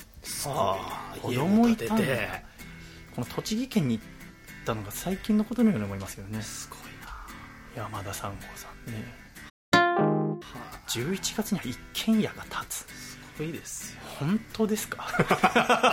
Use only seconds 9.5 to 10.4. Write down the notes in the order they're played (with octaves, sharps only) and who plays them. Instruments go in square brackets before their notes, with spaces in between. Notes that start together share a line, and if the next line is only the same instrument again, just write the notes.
[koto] F4
[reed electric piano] D#3 G#3 G4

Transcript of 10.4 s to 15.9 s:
11月には一軒家が建つ。すごいですよ。本当ですか？